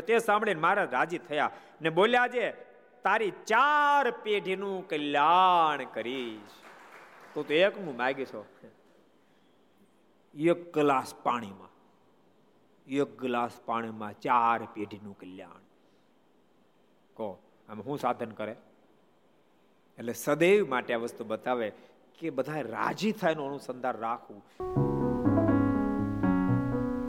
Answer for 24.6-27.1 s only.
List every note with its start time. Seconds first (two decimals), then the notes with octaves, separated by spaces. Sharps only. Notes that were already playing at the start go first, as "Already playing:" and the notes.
Already playing: F#4
24.76 C#2
25.01 B3
25.25 G#2 C#4
25.37 E4
25.48 B3 C#4
25.75 G#3
25.98 G#2
26.23 F#3 C#4
26.48 B2
26.72 B3